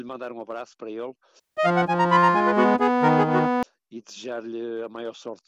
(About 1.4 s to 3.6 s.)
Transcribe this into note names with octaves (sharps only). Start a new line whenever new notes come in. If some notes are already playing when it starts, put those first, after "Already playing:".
D#5
F3 F5
F#5
F3 G#5
A#5
F4 B5
A#5
G#3 G#5
B4
B3 F#4
B3 G#4
D#3 A#4
G#4
B3
F#4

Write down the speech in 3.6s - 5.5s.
e desejar-lhe a maior sorte